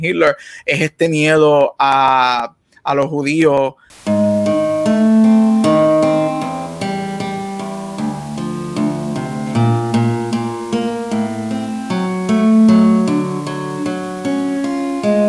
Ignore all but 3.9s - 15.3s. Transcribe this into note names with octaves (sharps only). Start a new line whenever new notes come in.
G#2
D#3
A3
C4
D#3
C4
E2
G3
G3
E2
D2
F3
D2
C3
A#2
A#2
A#2
A#3
A2
C4
F#3
A3
F#3
D3
F#3
F#3
C#4
F4
G#3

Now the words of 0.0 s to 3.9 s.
Hitler, es este miedo a, los judíos,